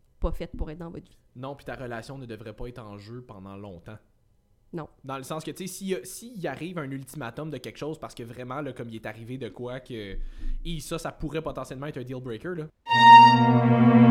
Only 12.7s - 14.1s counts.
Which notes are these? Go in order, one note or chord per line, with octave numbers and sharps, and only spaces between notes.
B2 A#3 A#5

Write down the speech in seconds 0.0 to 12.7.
pas faite pour être dans votre vie. Non, puis ta relation ne devrait pas être en jeu pendant longtemps. Non. Dans le sens que, tu sais, s'il s'il arrive un ultimatum de quelque chose parce que vraiment, là, comme il est arrivé de quoi que. Et ça, ça pourrait potentiellement être un deal breaker, là.